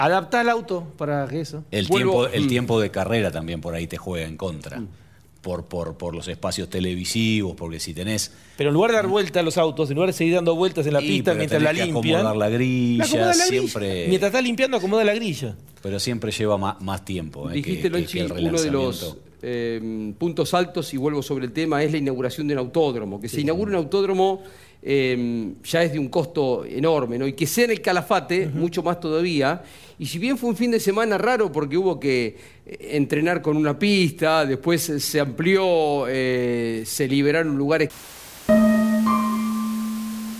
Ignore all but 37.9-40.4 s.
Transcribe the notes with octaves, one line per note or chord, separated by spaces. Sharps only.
A3 D#5
C6 D6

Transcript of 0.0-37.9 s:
Adaptá el auto para eso. El, Vuelvo- tiempo, el Mm. tiempo de carrera también por ahí te juega en conra. Por, por, por los espacios televisivos, porque si tenés. Pero en lugar de dar vueltas a los autos, en lugar de seguir dando vueltas en la pista pero mientras la tenés limpian. acomodar la grilla, la acomoda la grilla. siempre- Mientras está limpiando, acomoda la grilla. Pero siempre lleva más, más tiempo. eh, Dijiste, que- que- que uno de los eh, puntos altos, y vuelvo sobre el tema, es la inauguración de un autódromo. Que se inaugure un autódromo eh, ya es de un costo enorme, ¿no? Y que sea en el Calafate, mucho más todavía. Y si bien fue un fin de semana raro porque hubo que entrenar con una pista, después se amplió, eh, se liberaron lugares